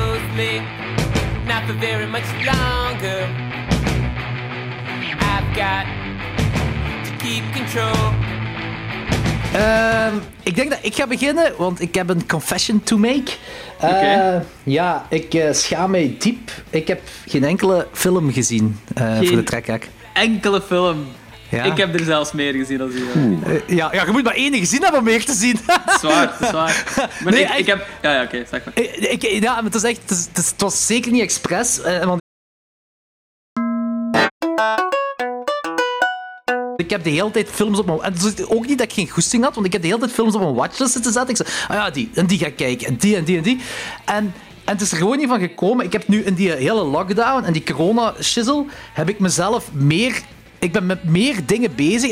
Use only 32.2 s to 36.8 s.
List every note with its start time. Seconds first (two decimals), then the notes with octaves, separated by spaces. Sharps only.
33.57 A#3
34.14 A2 E3 G3
34.42 E4
34.58 A3
34.78 F#4
34.92 C#5
35.19 B3
35.48 D5
35.64 E3
35.78 B4
36.02 F#5
36.48 B3